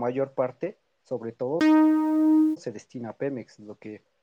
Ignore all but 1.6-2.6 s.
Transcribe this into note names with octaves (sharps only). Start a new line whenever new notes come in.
D#4